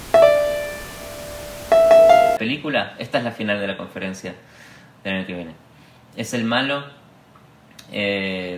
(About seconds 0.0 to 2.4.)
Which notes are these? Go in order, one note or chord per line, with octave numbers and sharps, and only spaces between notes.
E5
D5
E5
E5
F5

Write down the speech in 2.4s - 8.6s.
película. Esta es la final de la conferencia del año que viene. Es el malo eh,